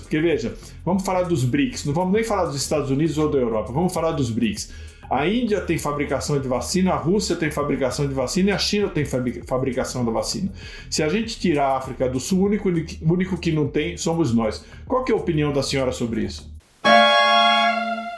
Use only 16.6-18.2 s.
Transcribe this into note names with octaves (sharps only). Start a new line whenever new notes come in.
A3 D5 E5 F5 G#5 C#6